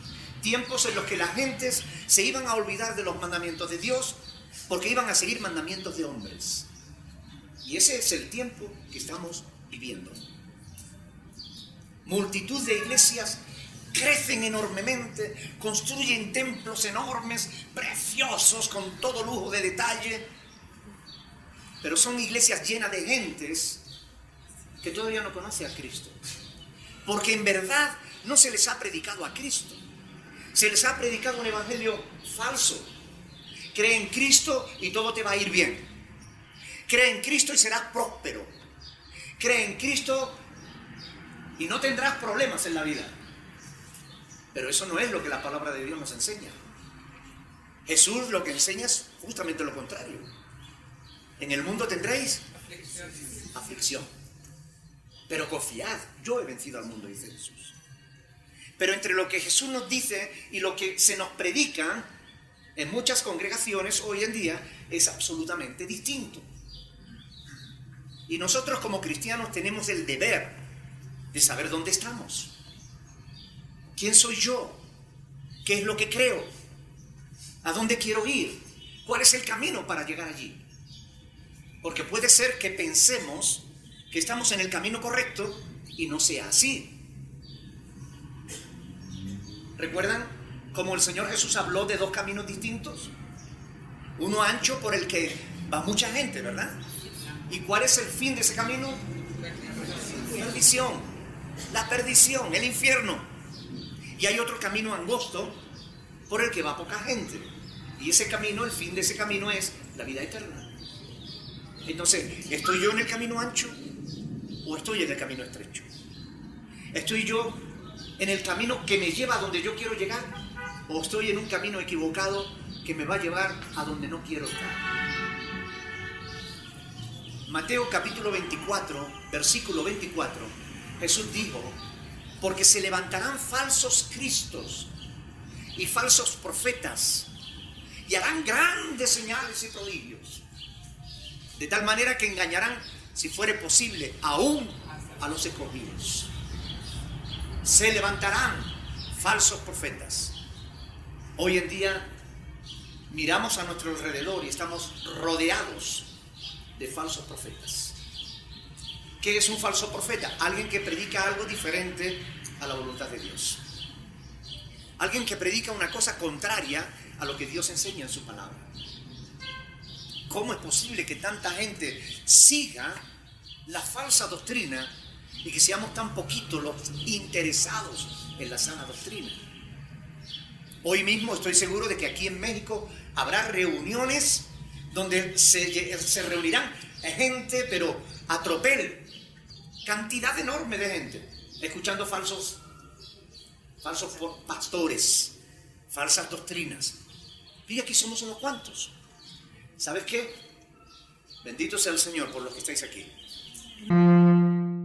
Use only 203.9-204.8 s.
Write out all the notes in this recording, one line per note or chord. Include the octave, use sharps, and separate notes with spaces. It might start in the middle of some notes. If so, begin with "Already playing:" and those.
Already playing: F3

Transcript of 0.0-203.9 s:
Tiempos en los que las gentes se iban a olvidar de los mandamientos de Dios porque iban a seguir mandamientos de hombres. Y ese es el tiempo que estamos viviendo. Multitud de iglesias crecen enormemente, construyen templos enormes, preciosos, con todo lujo de detalle, pero son iglesias llenas de gentes que todavía no conocen a Cristo. Porque en verdad no se les ha predicado a Cristo. Se les ha predicado un evangelio falso. Cree en Cristo y todo te va a ir bien. Cree en Cristo y serás próspero. Cree en Cristo y no tendrás problemas en la vida. Pero eso no es lo que la palabra de Dios nos enseña. Jesús lo que enseña es justamente lo contrario. En el mundo tendréis aflicción. Pero confiad, yo he vencido al mundo, dice Jesús. Pero entre lo que Jesús nos dice y lo que se nos predica en muchas congregaciones hoy en día es absolutamente distinto. Y nosotros como cristianos tenemos el deber de saber dónde estamos. ¿Quién soy yo? ¿Qué es lo que creo? ¿A dónde quiero ir? ¿Cuál es el camino para llegar allí? Porque puede ser que pensemos que estamos en el camino correcto y no sea así. ¿Recuerdan cómo el Señor Jesús habló de dos caminos distintos? Uno ancho por el que va mucha gente, ¿verdad? ¿Y cuál es el fin de ese camino? Perdición, la perdición, el infierno. Y hay otro camino angosto por el que va poca gente. Y ese camino, el fin de ese camino es la vida eterna Entonces, ¿estoy yo en el camino ancho o estoy en el camino estrecho? ¿Estoy yo en el camino que me lleva a donde yo quiero llegar o estoy en un camino equivocado que me va a llevar a donde no quiero estar? Mateo capítulo 24, versículo 24, Jesús dijo, porque se levantarán falsos cristos y falsos profetas y harán grandes señales y prodigios, de tal manera que engañarán, si fuere posible, aún a los escogidos. Se levantarán falsos profetas. Hoy en día miramos a nuestro alrededor y estamos rodeados de falsos profetas. ¿Qué es un falso profeta? Alguien que predica algo diferente a la voluntad de Dios. Alguien que predica una cosa contraria a lo que Dios enseña en su palabra. ¿Cómo es posible que tanta gente siga la falsa doctrina y que seamos tan poquitos los interesados en la sana doctrina? Hoy mismo estoy seguro de que aquí en México habrá reuniones donde se, reunirán gente, pero a cantidad enorme de gente, escuchando falsos, falsos pastores, falsas doctrinas. Y aquí somos unos cuantos. ¿Sabes qué? Bendito sea el Señor por los que estáis aquí.